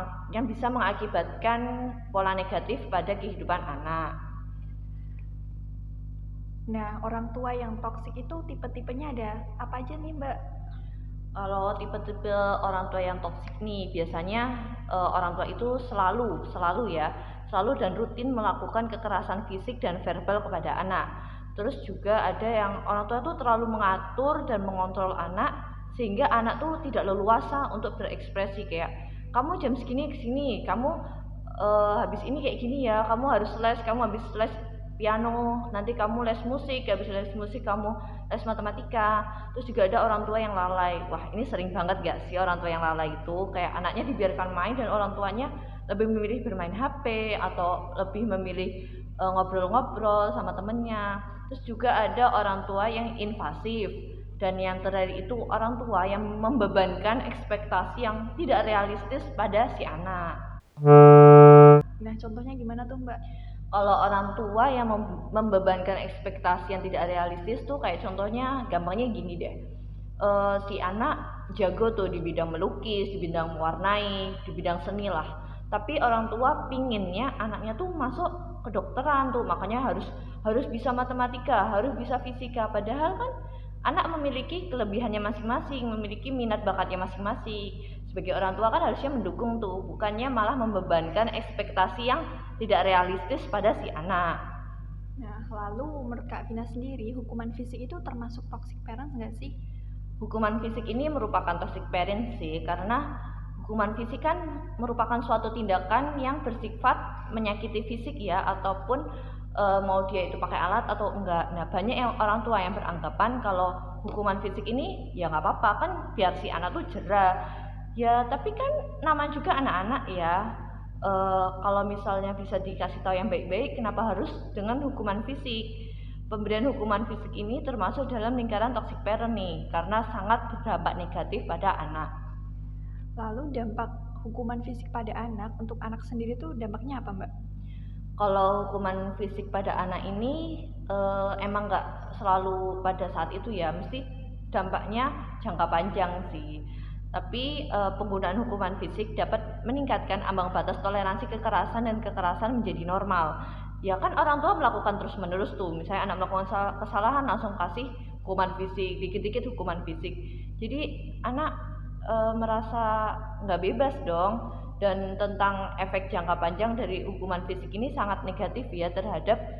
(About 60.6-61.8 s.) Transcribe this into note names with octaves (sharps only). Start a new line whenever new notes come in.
D3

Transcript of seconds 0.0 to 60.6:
yang bisa mengakibatkan pola negatif pada kehidupan anak. Nah, orang tua yang toksik itu tipe-tipenya ada apa aja nih, Mbak? Kalau tipe-tipe orang tua yang toksik nih, biasanya uh, orang tua itu selalu, selalu ya, selalu dan rutin melakukan kekerasan fisik dan verbal kepada anak. Terus juga ada yang orang tua tuh terlalu mengatur dan mengontrol anak sehingga anak tuh tidak leluasa untuk berekspresi kayak kamu jam segini ke sini, kamu uh, habis ini kayak gini ya, kamu harus les, kamu habis les piano, nanti kamu les musik, habis les musik kamu les matematika. Terus juga ada orang tua yang lalai. Wah, ini sering banget gak sih orang tua yang lalai itu kayak anaknya dibiarkan main dan orang tuanya lebih memilih bermain HP atau lebih memilih eh, ngobrol-ngobrol uh, sama temennya. Terus juga ada orang tua yang invasif dan yang terakhir itu orang tua yang membebankan ekspektasi yang tidak realistis pada si anak.